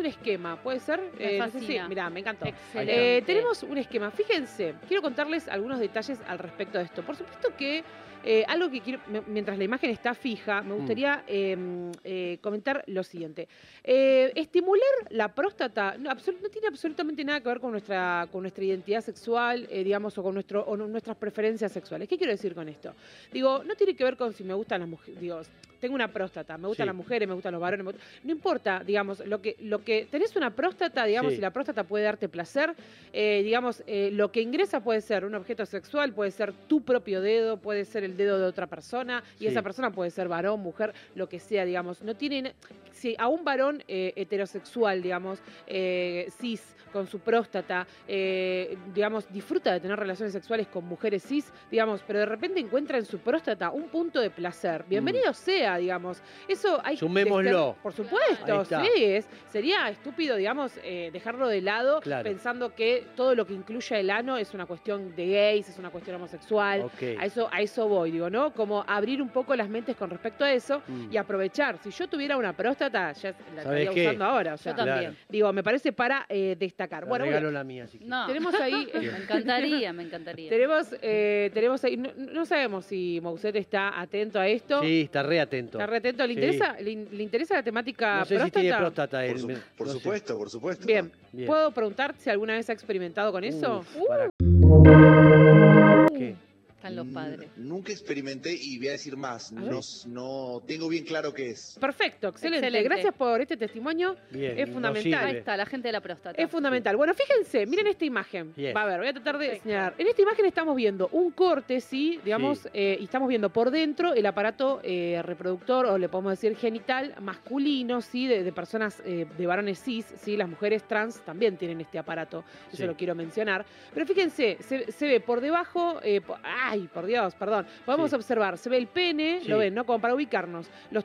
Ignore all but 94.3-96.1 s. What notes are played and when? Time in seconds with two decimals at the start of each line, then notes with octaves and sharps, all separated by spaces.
94.40 F2
94.63 D#3
94.85 D#4 C5
95.07 D#3
95.30 D#3
95.52 G#3
95.74 D#4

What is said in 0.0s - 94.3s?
un esquema, ¿puede ser? Me Eh, no sé si- fascina. mirá, me encantó. Excelente. Eh, tenemos un esquema. Fíjense, quiero contarles algunos detalles al respecto de esto. Por supuesto que eh, algo que quiero, mientras la imagen está fija, me gustaría eh, eh, comentar lo siguiente. Eh, estimular la próstata no, tiene absolutamente nada que ver con nuestra, con nuestra identidad sexual, eh, digamos, o con nuestro, o nuestras preferencias sexuales. ¿Qué quiero decir con esto? Digo, no tiene que ver con si me gustan las mujeres. Digo, tengo una próstata, me gustan Sí. las mujeres, me gustan los varones. gustan- No importa, digamos, lo que, lo que tenés una próstata, digamos, Sí. y la próstata puede darte placer, eh, digamos, eh, lo que ingresa puede ser un objeto sexual, puede ser tu propio dedo, puede ser el dedo de otra persona, y Sí. esa persona puede ser varón, mujer, lo que sea, digamos. No tienen, si a un varón eh, heterosexual, digamos, cis, con su próstata, digamos, disfruta de tener relaciones sexuales con mujeres cis, digamos, pero de repente encuentra en su próstata un punto de placer. Bienvenido sea, digamos. Eso hay que Sumémoslo. Por supuesto, sí, es, sería estúpido, digamos, eh, dejarlo de lado Claro. pensando que todo lo que incluya el ano es una cuestión de gays, es una cuestión homosexual. A eso, a eso voy, digo, ¿no? Como abrir un poco las mentes con respecto a eso Mm. y aprovechar. Si yo tuviera una próstata, ya la ¿Sabés estaría qué? usando ahora. O sea, Yo también. Claro. Digo, me parece para eh, destacar. Te Bueno, regalo bueno, la mía, si. No, tenemos ahí. me encantaría, me encantaría. Tenemos, eh, tenemos ahí, no, no sabemos si Mousset está atento a esto. Sí, está re atento. ¿Está re atento? ¿Le Sí. interesa, le, in- le interesa la temática No sé si próstata? tiene próstata Por, él. su- por no sé. supuesto, por supuesto. Bien. Bien. ¿Puedo preguntar si alguna vez ha experimentado con eso? Uf, ¿Para